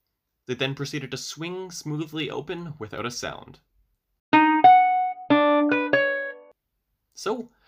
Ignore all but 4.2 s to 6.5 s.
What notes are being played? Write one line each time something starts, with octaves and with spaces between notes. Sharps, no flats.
D#4
F#5
D4
B4
C#5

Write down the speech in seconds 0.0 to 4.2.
They then proceeded to swing smoothly open without a sound.